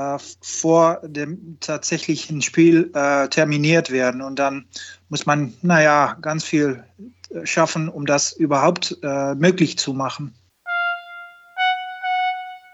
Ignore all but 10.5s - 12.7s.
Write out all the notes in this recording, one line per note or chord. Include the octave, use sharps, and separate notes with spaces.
F5
F#5
F#5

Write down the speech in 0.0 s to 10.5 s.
vor dem tatsächlichen Spiel äh, terminiert werden. Und dann muss man, naja, ganz viel äh, schaffen, um das überhaupt äh, möglich zu machen.